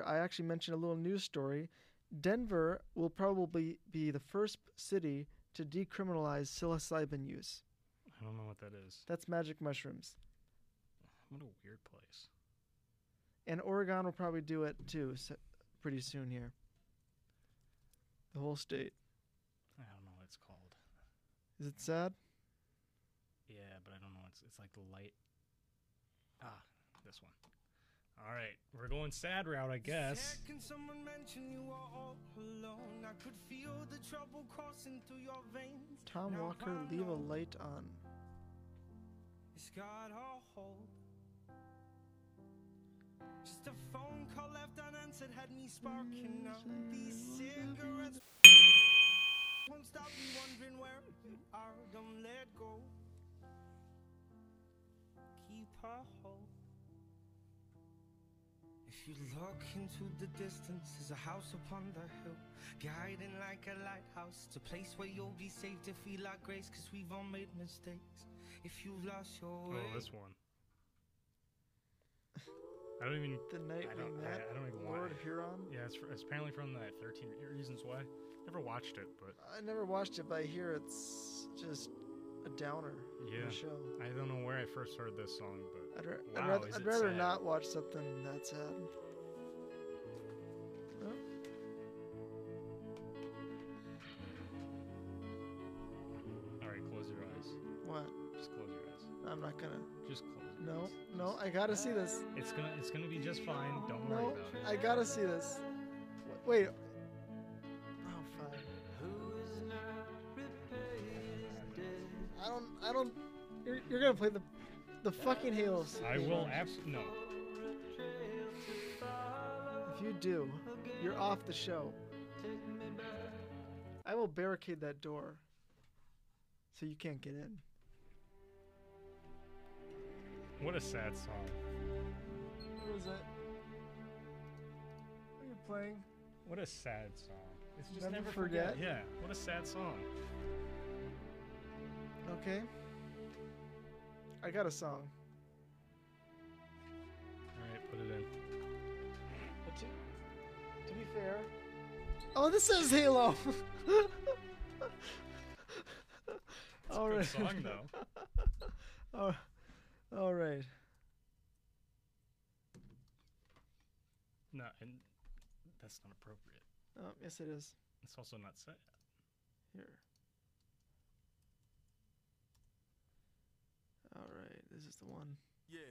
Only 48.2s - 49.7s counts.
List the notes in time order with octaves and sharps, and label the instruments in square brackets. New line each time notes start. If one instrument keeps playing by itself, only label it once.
[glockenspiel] D#7 G7